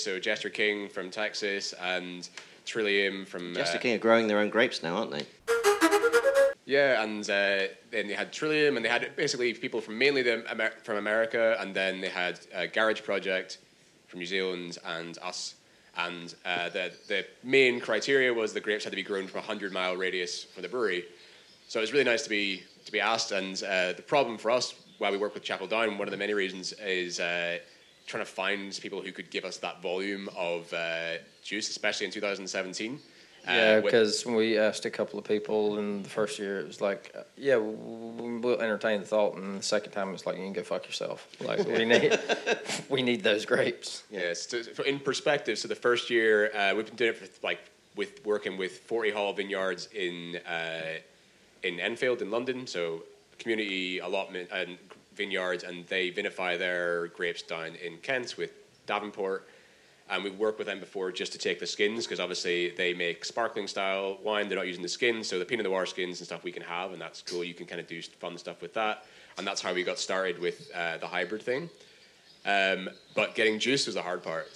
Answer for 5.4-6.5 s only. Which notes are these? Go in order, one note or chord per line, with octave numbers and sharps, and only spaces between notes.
A#4
G#4
E4
G#4
A#4
A#4
C#5
C#5